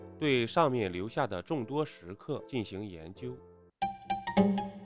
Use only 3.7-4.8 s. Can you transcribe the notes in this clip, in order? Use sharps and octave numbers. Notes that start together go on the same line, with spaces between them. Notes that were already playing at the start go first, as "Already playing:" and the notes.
G5
G5
A#5
G#2 G3 G#5
G#5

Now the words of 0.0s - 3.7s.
对上面留下的众多石刻进行研究。